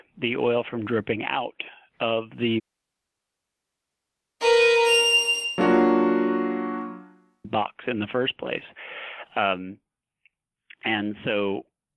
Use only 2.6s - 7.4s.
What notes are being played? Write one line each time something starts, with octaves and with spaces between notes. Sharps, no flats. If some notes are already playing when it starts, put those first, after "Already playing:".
A#4 B4
F7
F#3 A#3 D4 F4 F#4